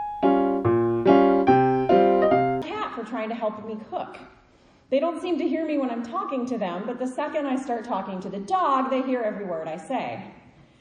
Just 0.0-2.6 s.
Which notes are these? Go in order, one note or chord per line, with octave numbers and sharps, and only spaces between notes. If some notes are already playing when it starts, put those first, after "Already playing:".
Already playing: G#5
G3 C#4 F4
A#2
G3 C#4 F4
C3 G5
G3 C4 F4
D#5
C3 F5